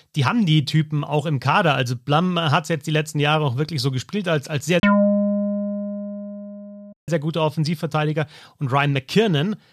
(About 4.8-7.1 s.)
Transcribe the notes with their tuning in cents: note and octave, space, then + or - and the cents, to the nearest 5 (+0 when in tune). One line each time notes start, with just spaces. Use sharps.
G#3 -30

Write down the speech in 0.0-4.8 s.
die haben die Typen auch im Kader. Also Blum hat es jetzt die letzten Jahre auch wirklich so gespielt als, als sehr,